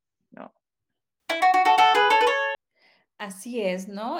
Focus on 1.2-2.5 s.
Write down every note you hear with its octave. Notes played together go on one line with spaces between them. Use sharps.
E4
F#4
F#4
F#4 A4
F#4 A4
G#4 B4
A4 C#5
B4
A4 C#5